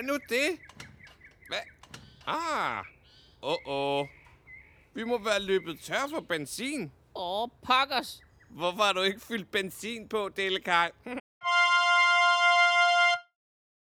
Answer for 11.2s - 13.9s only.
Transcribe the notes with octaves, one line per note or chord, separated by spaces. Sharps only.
F5 C6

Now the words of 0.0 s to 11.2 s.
nu det? Hvad? Ah. Åh, oh, oh. Vi må være løbet tør for benzin. Åh, pokkers. Hvorfor har du ikke fyldt benzin på, Delikaj?